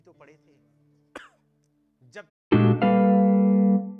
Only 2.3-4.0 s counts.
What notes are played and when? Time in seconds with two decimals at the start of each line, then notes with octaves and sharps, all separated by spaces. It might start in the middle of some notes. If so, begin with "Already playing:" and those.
2.52 A#2 G#3 D4 F#4 G4 A4
2.82 G3 A#3 A4 B4 F5